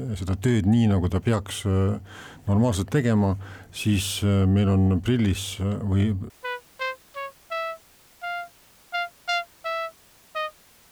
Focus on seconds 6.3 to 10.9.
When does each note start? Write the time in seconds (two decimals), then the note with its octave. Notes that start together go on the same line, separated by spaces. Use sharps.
6.44 B4
6.80 C5
7.16 C#5
7.51 E5
8.22 F5
8.93 F5
9.28 F5
9.65 E5
10.35 D#5